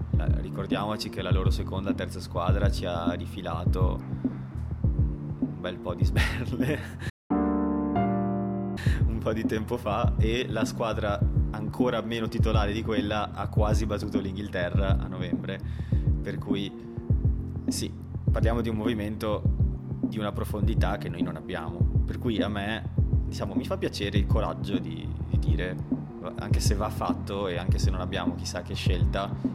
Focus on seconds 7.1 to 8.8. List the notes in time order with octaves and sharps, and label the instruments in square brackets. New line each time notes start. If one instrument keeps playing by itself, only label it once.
[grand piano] D2 D3 G3 A#3 D4
A#2 G3 D4 F5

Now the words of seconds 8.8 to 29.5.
un po' di tempo fa e la squadra ancora meno titolare di quella ha quasi battuto l'Inghilterra a novembre, per cui sì, parliamo di un movimento di una profondità che noi non abbiamo, per cui a me diciamo, mi fa piacere il coraggio di, di dire anche se va fatto e anche se non abbiamo chissà che scelta,